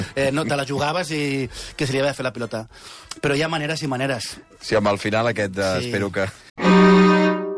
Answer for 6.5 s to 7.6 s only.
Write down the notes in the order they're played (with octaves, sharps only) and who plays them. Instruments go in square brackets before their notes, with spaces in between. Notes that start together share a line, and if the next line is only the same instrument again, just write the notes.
[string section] F#3 G3 D#4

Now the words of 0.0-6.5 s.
eh, no te la jugaves i que se li havia de fer la pilota. Però hi ha maneres i maneres. Si amb el final aquest eh, Sí. espero que